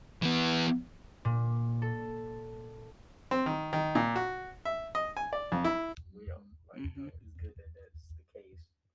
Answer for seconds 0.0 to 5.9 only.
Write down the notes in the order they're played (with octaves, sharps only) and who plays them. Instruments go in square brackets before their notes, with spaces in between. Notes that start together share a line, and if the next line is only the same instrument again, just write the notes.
[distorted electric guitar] E3 B3
[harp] A#2
A4
[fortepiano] C4
D#3
D#3
A#2
F#4
E5
D#5
G#5
D5
F2
E4